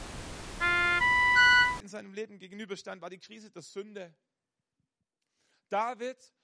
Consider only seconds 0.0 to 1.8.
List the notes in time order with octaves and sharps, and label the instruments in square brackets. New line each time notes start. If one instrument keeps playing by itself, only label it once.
[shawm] F4
B5
[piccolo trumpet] F#6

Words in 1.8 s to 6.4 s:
in seinem Leben gegenüberstand, war die Krise der Sünde. David